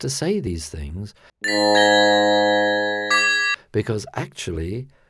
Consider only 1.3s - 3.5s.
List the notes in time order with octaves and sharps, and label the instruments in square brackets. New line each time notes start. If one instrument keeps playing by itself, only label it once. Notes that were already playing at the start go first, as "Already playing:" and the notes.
[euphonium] G#2 [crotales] A6 B6
[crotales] G#6 A#6 G7
D6 G#6 B6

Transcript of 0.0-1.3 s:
to say these things